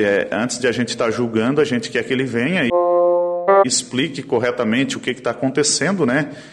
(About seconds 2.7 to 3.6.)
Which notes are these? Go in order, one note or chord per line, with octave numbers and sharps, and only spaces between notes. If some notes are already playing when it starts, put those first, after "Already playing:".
Already playing: F3
G3